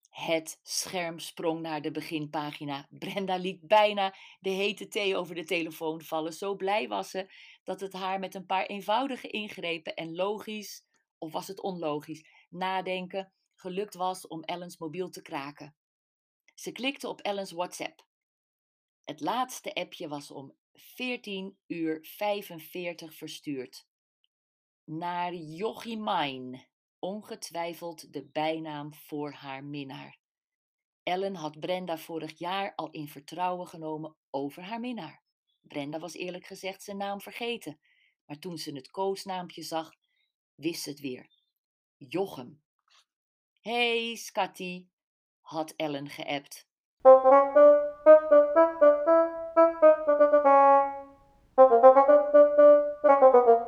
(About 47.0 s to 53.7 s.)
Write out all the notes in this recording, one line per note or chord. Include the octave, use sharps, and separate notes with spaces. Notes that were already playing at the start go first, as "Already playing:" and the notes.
C4
C4
C#4
D4
D#4
D4
E4
D4
E4
E4
D#4
D4
D4
D4
C#4
C4
A#3
C4
C#4
D4
D4
D4
D4
C#4
C4
B3
A#3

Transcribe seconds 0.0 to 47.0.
Het scherm sprong naar de beginpagina. Brenda liet bijna de hete thee over de telefoon vallen. Zo blij was ze dat het haar met een paar eenvoudige ingrepen en logisch, of was het onlogisch, nadenken gelukt was om Ellens mobiel te kraken. Ze klikte op Ellens WhatsApp. Het laatste appje was om 14 uur 45 verstuurd. Naar Jochie ongetwijfeld de bijnaam voor haar minnaar. Ellen had Brenda vorig jaar al in vertrouwen genomen over haar minnaar. Brenda was eerlijk gezegd zijn naam vergeten, maar toen ze het koosnaampje zag, wist ze het weer. Jochem. Hey, Scatty, had Ellen geappt.